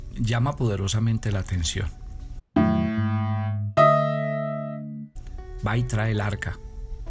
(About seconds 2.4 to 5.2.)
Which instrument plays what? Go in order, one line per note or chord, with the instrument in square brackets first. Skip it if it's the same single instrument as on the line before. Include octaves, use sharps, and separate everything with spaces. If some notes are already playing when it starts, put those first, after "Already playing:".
[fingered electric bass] F2 D#3 F#3 [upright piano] A2
[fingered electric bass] G#2
[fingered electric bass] D3 A3 [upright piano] D#5 E5 D#6